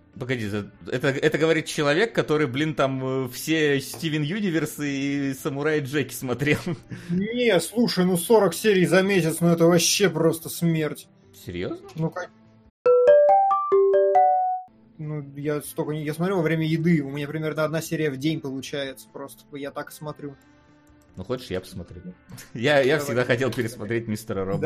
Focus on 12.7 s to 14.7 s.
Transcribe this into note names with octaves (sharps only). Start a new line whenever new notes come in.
B4
D5
G5
D6
G4
D5
F#5